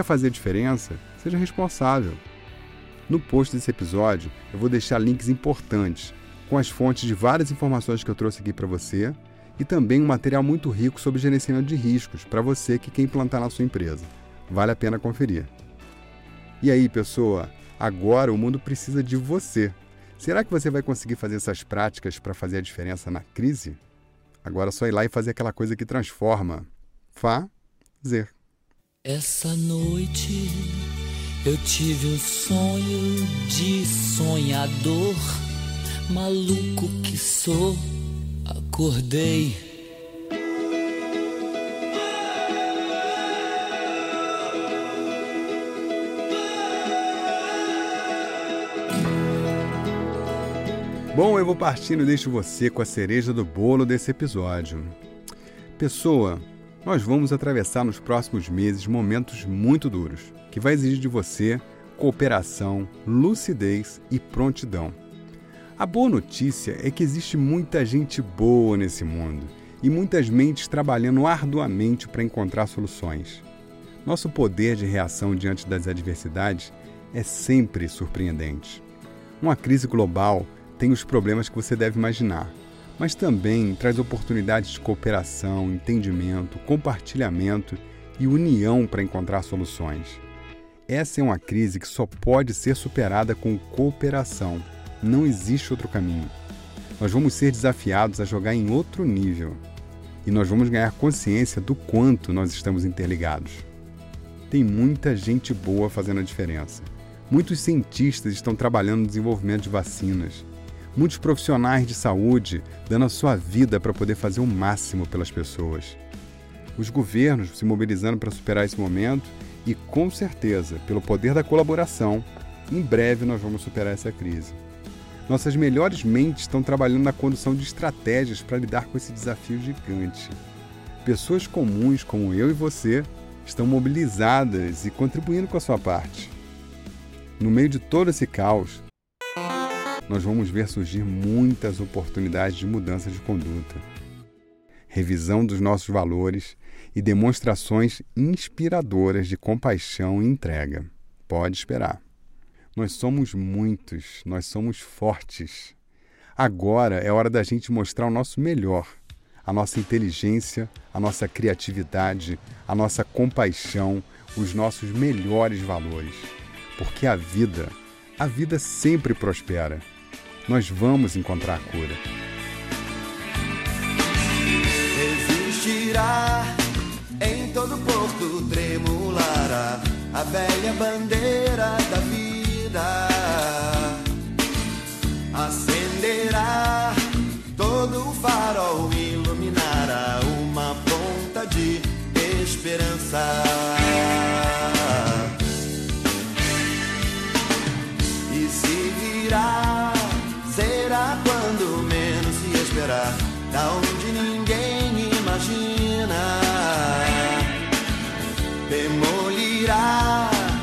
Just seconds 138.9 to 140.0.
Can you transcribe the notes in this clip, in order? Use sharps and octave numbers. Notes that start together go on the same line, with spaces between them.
B4
F3
C4
A4
C#4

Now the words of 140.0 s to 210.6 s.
nós vamos ver surgir muitas oportunidades de mudança de conduta, revisão dos nossos valores e demonstrações inspiradoras de compaixão e entrega. Pode esperar. Nós somos muitos, nós somos fortes. Agora é hora da gente mostrar o nosso melhor, a nossa inteligência, a nossa criatividade, a nossa compaixão, os nossos melhores valores. Porque a vida, a vida sempre prospera nós vamos encontrar a cura. Existirá em todo porto tremulará a velha bandeira da vida. Acenderá todo o farol, iluminará uma ponta de esperança. E se virá será quando menos se esperar, da onde ninguém imagina. Demolirá